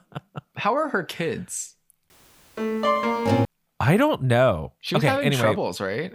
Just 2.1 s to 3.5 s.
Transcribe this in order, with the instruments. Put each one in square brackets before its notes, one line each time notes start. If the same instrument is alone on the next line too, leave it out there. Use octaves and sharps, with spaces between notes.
[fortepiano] A3
D5 C6
A#3
[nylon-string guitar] A#2 C4 C#4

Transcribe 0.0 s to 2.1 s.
How are her kids?